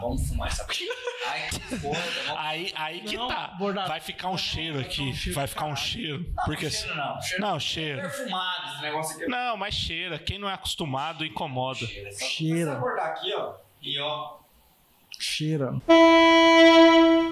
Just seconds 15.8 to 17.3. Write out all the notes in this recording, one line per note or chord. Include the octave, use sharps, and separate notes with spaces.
E4